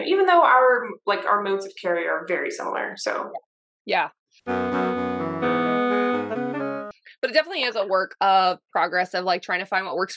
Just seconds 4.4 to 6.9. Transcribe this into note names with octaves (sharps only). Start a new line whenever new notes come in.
F#2 B3
F#2
F#2
E3
G#2 B3
G#3
G#3
G#2
A3
C#3 B3
D4
G#3 C#4